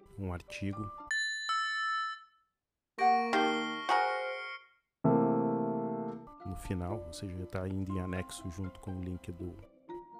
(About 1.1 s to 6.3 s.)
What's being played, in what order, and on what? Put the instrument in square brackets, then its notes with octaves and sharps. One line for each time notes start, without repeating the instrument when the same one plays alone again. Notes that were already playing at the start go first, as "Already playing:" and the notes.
[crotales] A6
E6
[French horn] A#3 [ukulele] G4 F#5 [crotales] C#6 A#6 D7
[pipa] D#3 [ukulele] G4 F5 A5 [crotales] F6 C7 G7
[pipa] F#4 G#4 A#4 [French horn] C5 [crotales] C#7
[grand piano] C3 E3 A3 A#3